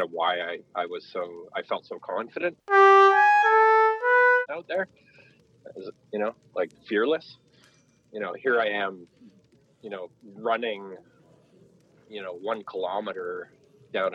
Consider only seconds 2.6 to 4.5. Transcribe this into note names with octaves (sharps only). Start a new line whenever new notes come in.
G4
G#5
A4
B4